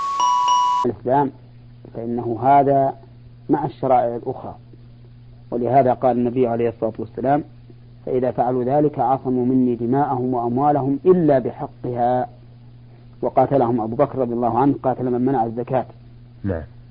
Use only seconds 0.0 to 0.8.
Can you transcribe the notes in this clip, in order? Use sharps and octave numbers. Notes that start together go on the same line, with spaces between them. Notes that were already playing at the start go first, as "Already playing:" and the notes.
Already playing: C#6
B5
B5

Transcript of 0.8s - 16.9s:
الإسلام فإنه هذا مع الشرائع الأخرى. ولهذا قال النبي عليه الصلاة والسلام فإذا فعلوا ذلك عصموا مني دماءهم وأموالهم إلا بحقها وقاتلهم أبو بكر رضي الله عنه قاتل من منع الزكاة. نعم.